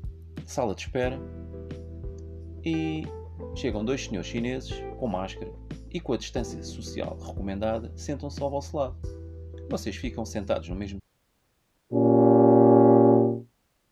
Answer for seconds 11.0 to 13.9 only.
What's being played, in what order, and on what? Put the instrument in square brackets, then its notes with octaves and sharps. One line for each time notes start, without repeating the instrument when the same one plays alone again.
[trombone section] A#2 C#4 G4